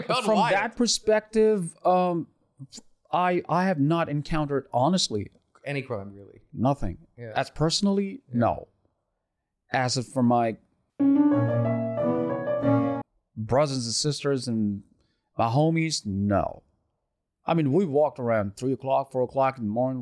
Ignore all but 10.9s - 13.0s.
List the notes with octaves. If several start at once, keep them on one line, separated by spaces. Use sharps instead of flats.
C#4
D4
A#2 A#3 C#4 C#5
D5
E5
C#3 E3 B3 D5
C#5
D5
A#2 A#3 C#4 D5